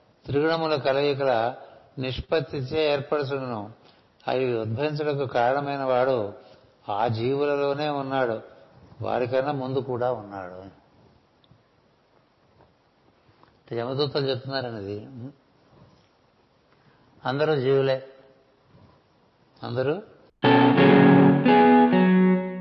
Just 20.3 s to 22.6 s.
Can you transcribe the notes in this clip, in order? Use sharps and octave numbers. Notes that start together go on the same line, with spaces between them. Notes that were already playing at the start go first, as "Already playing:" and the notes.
B2 C#4 A4
A#2 D3 F#3 C#4 G#4
B3 G#4
F#3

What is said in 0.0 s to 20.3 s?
త్రిగుణముల కలయికల నిష్పత్తిచే ఏర్పరచును అవి ఉద్భవించడానికి కారణమైన వాడు ఆ జీవులలోనే ఉన్నాడు. వారికన్నా ముందు కూడా ఉన్నాడు యమదూతలు చెప్తున్నారనేది అందరూ జీవులే. అందరూ